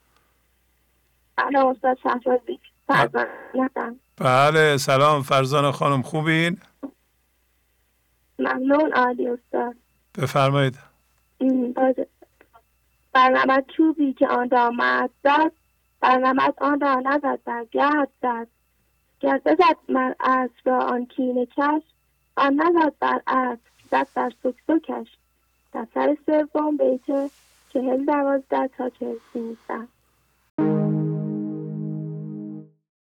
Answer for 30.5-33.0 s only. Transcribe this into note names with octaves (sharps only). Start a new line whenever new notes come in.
D#3 G#3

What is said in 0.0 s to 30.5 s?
بله استاد بله سلام. فرزانه خانم خوبین؟ ممنون عالی استاد. بفرمایید. برنامه چوبی که آن را مرد داد برنامه آن را نزد در گرد زد گر بزد من از را آن کینه کش آن نزد بر اسب زد در سکسکش. دفتر سوم بیت چهل دوازده تا چهل سیزده.